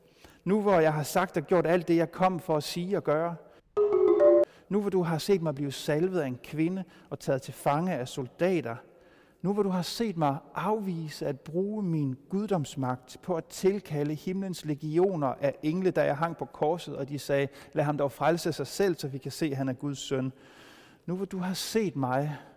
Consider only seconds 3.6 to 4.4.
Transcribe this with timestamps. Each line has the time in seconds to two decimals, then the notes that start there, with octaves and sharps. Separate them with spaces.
3.77 G#4
3.93 F#4
4.08 F4
4.20 D5